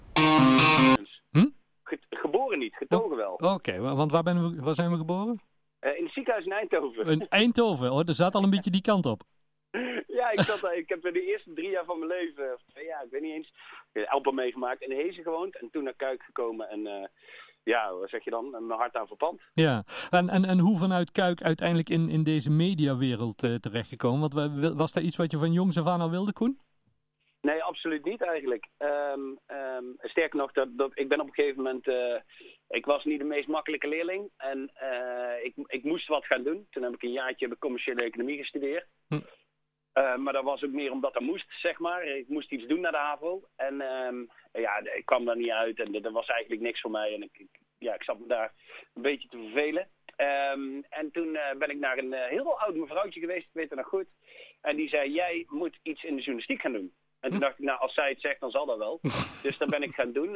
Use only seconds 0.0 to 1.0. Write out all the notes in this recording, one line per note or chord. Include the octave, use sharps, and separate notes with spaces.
D#3
C3
D#3
C3